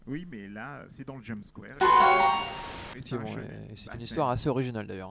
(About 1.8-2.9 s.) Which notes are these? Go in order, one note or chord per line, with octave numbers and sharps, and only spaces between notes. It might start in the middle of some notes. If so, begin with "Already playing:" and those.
F#4 A4 B4 C6
C#5 F5 G5
A#5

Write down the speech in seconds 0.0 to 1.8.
Oui, mais là, c'est dans le Jump Square.